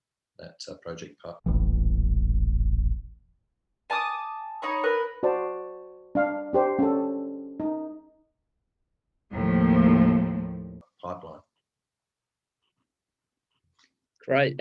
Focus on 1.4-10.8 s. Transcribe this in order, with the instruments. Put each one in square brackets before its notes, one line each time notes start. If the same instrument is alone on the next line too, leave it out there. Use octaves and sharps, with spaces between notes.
[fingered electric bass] D#1 A1 E3
[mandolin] G#5 A5 D6 D#6
D#4 C#5 B5 C#6
A#4 B4 F#6
[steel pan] F#4 C5 D5 A5
D4 F5
D4 G4 C5
C#4 A4
D#4
[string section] D#2 A2 F3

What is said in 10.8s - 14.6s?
pipeline. Great.